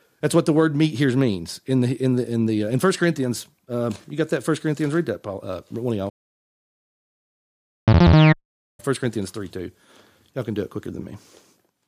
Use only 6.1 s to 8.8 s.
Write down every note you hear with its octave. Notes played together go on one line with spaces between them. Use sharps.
A2
E2
F3
E2
D#3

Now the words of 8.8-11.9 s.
First Corinthians three two. Y'all can do it quicker than me.